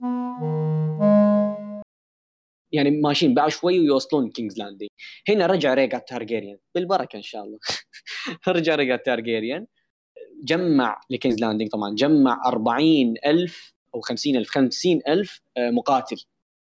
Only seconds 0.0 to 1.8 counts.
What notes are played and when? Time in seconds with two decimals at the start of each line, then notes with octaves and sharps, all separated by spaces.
0.02 B3
0.39 D#3
0.99 G#3